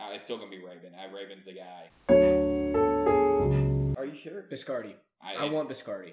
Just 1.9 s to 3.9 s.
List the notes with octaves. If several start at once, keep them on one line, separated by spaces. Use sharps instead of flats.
D2 D3 F#3 C#5
A4
G#4
C#2 C#3 F#3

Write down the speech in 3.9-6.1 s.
Are you sure? Biscardi. I it's- want Biscardi.